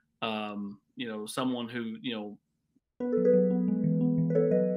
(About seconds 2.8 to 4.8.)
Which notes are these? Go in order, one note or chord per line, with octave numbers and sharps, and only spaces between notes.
B3 B4
F#3 A4
G#4 B4
F#3
B3
G#3
E3
B3
E3
B4
B3 A4 C#5
F#3 B4 D#5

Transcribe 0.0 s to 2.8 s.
Um, you know, someone who you know